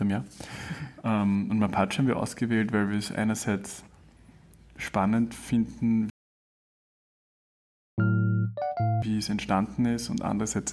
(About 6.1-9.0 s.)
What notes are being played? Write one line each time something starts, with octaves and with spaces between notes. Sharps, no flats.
A2 F#3 F6
D5 F#5
A2 F5